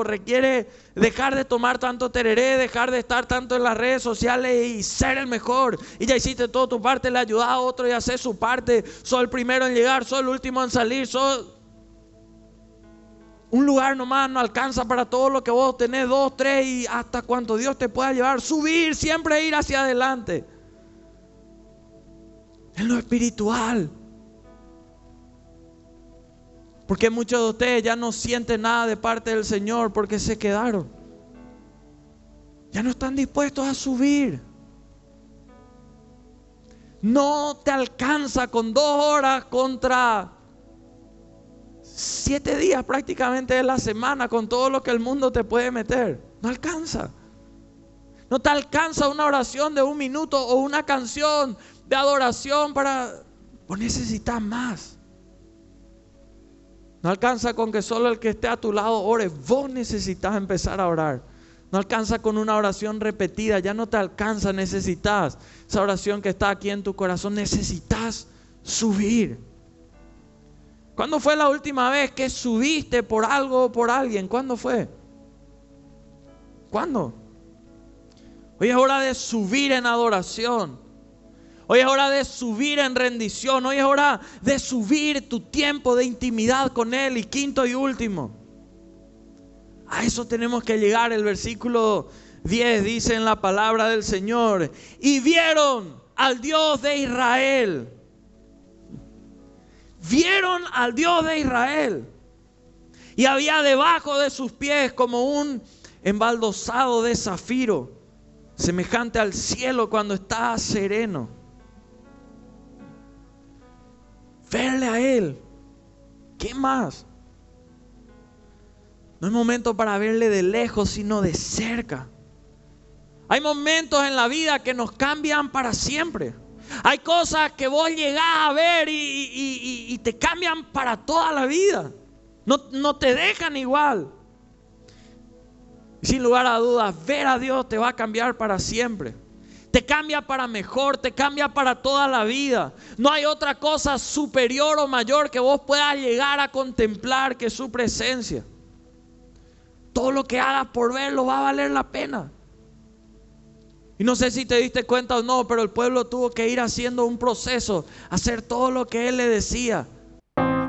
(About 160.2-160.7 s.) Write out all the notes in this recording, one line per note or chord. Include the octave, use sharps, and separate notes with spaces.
A1 C4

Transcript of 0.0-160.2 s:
requiere dejar de tomar tanto tereré, dejar de estar tanto en las redes sociales y ser el mejor. Y ya hiciste toda tu parte, le ayudas a otro y haces su parte. Soy el primero en llegar, soy el último en salir, soy un lugar nomás no alcanza para todo lo que vos tenés, dos, tres y hasta cuanto Dios te pueda llevar. Subir, siempre ir hacia adelante. En lo espiritual. Porque muchos de ustedes ya no sienten nada de parte del Señor porque se quedaron. Ya no están dispuestos a subir. No te alcanza con dos horas contra siete días prácticamente de la semana con todo lo que el mundo te puede meter. No alcanza. No te alcanza una oración de un minuto o una canción de adoración para... Vos necesitas más. No alcanza con que solo el que esté a tu lado ore. Vos necesitas empezar a orar. No alcanza con una oración repetida. Ya no te alcanza. Necesitas esa oración que está aquí en tu corazón. Necesitas subir. ¿Cuándo fue la última vez que subiste por algo o por alguien? ¿Cuándo fue? ¿Cuándo? Hoy es hora de subir en adoración. Hoy es hora de subir en rendición. Hoy es hora de subir tu tiempo de intimidad con Él. Y quinto y último. A eso tenemos que llegar. El versículo 10 dice en la palabra del Señor. Y vieron al Dios de Israel vieron al Dios de Israel. Y había debajo de sus pies como un embaldosado de zafiro, semejante al cielo cuando está sereno. Verle a Él. ¿Qué más? No es momento para verle de lejos, sino de cerca. Hay momentos en la vida que nos cambian para siempre. Hay cosas que vos llegás a ver y, te cambian para toda la vida. No, no te dejan igual. Sin lugar a dudas, ver a Dios te va a cambiar para siempre. Te cambia para mejor, te cambia para toda la vida. No hay otra cosa superior o mayor que vos puedas llegar a contemplar que su presencia. Todo lo que hagas por verlo va a valer la pena. Y no sé si te diste cuenta o no, pero el pueblo tuvo que ir haciendo un proceso, hacer todo lo que él le decía,